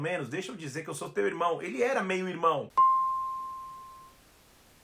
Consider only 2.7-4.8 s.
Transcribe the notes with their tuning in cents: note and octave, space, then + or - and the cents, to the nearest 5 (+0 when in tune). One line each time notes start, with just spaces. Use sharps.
C6 +10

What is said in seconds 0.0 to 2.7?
menos, deixa eu dizer que eu sou teu irmão. Ele era meio irmão,